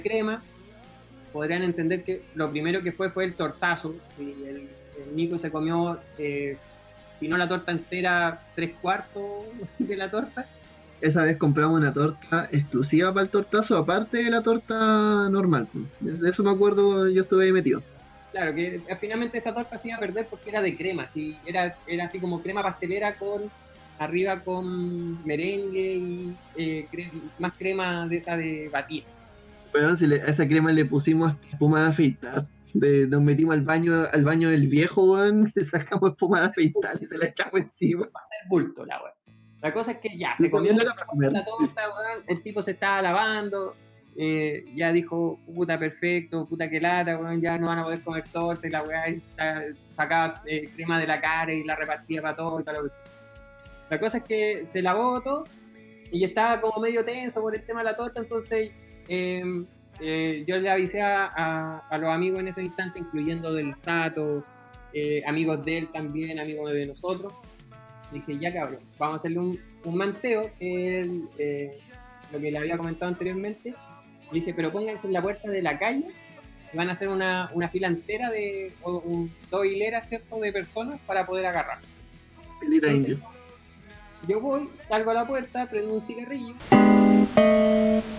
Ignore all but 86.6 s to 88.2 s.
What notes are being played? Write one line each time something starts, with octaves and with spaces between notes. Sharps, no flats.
G#3 B3 D4 G4
A3 D#5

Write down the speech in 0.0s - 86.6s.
crema. Podrían entender que lo primero que fue fue el tortazo. Y el, el Nico se comió, eh, si no la torta entera, tres cuartos de la torta. esa vez compramos una torta exclusiva para el tortazo, aparte de la torta normal. De eso me acuerdo, yo estuve ahí metido. Claro, que finalmente esa torta se iba a perder porque era de crema, ¿sí? era, era así como crema pastelera con arriba con merengue y eh, más crema de esa de batida. Bueno, si a esa crema le pusimos espuma de afeitar. De, nos metimos al baño al baño del viejo, weón, le sacamos espuma de afeitar y se la echamos encima. Va a ser bulto la weón. La cosa es que ya, se comió la, la torta, weón, el tipo se estaba lavando, eh, ya dijo, puta perfecto, puta que lata, weón, ya no van a poder comer torta y la weá sacaba eh, crema de la cara y la repartía para todo y para lo La cosa es que se lavó todo y estaba como medio tenso por el tema de la torta, entonces Em, eh, yo le avisé a, los amigos en ese instante, incluyendo del Sato, eh, amigos de él también, amigos de nosotros. Dije, ya cabrón, vamos a hacerle un, manteo, eh, lo que le había comentado anteriormente. Le dije, pero pónganse en la puerta de la calle, van a hacer una, fila entera de dos hileras, ¿cierto?, de personas para poder agarrar. Yo voy, salgo a la puerta, prendo un cigarrillo,